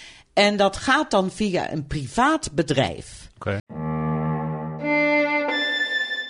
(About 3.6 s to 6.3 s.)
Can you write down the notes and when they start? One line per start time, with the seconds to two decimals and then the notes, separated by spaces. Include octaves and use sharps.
3.71 D#2
4.82 D4
5.50 A6